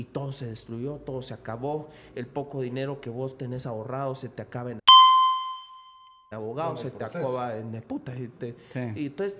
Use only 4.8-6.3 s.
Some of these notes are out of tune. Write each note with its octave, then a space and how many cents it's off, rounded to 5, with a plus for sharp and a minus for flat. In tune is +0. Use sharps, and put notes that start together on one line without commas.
C6 -15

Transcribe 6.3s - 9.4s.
abogados, se te acaba en de puta. Y, te- Sí. y entonces